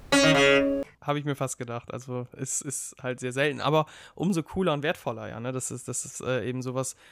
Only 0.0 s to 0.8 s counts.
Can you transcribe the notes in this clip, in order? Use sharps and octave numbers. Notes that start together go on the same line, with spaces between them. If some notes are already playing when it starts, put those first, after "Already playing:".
C#4
D#3
C#3